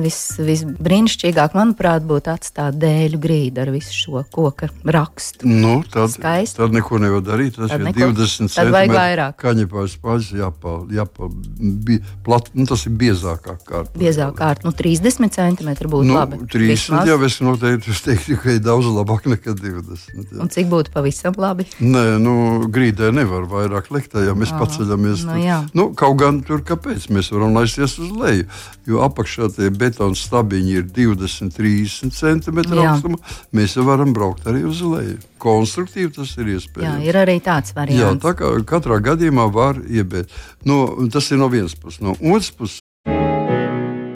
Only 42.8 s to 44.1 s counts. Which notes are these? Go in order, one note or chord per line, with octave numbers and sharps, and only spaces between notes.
D#2 D#3 A3 C#4 G#4
B2 F#3 B3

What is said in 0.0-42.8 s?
viss vis brīnišķīgāk, manuprāt, būtu atstāt dēļu grīdu ar visu šo koku rakstu. Nu, tad, Skaisti. tad neko nevar darīt. Tas ir neko. 20 Tad vajag centimetri. vairāk. Kaņepājas paļas jāpal, jāpal, bi, plat, nu, tas ir biezākā kārta. Biezāk kārt, nu 30 centimetri būtu Nu, labi. 30 Vismaz. jau es noteikti es teiktu, ka ir daudz labāk nekā 20. Jā. Un cik būtu pavisam labi? Nē, nu, grīdē nevar vairāk likt, ja mēs Ā, paceļamies. nu jā. nu, kaut gan tur kāpēc mēs varam laisties uz leju. Jo apakšā tie betona stabiņi ir 20, 30 cm Jā. augstuma. Mēs jau varam braukt arī uz leju. Konstruktīvi tas ir Jā, iespējams. ir arī tāds Jā, variants. tā kā katrā gadījumā var iebēt. No, tas ir no vienas puses. No otras puses,